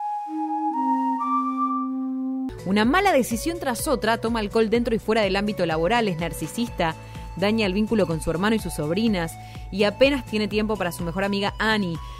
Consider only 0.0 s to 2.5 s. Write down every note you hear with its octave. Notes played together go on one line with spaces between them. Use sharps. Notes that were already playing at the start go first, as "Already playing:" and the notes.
Already playing: G#5
D#4
C4 A#5
C4 D6